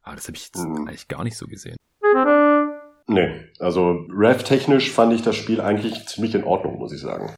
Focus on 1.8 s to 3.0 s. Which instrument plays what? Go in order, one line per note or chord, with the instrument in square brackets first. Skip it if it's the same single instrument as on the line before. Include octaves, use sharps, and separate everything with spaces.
[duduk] G#4
C4
D4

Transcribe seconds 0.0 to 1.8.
Aber das habe ich jetzt Mhm. eigentlich gar nicht so gesehen.